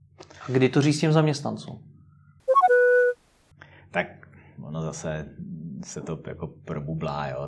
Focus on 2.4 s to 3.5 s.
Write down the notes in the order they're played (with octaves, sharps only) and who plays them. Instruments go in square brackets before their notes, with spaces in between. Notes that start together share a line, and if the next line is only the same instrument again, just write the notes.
[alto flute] C5
C#6
F#5
B4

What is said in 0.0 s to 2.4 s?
A kdy to říct těm zaměstnancům?